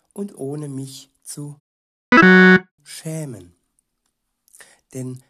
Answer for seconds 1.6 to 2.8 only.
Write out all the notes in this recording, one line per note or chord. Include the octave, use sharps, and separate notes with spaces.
B3
E4
F#3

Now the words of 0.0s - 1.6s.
und ohne mich zu